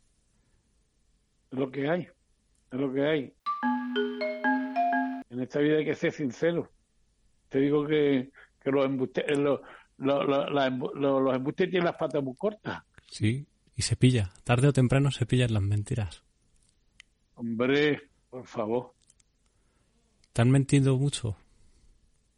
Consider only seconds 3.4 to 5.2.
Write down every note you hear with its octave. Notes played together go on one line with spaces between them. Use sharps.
D6
B3
G#4
D#5
C4
F5
C4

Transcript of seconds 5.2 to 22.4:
En esta vida hay que ser sincero. Te digo que que los embustes, eh, los, los, embustes tienen las patas muy cortas. Sí, y se pilla. Tarde o temprano se pillan las mentiras. Hombre, por favor. ¿Te han mentido mucho?